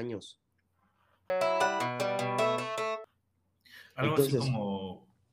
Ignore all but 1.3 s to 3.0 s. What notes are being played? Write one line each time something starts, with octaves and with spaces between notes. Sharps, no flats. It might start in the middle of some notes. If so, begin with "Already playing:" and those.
Already playing: F#3
E4
G3 F#5
B2
G3
B2
A3 E5
A3
A3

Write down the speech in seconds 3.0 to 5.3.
Algo así como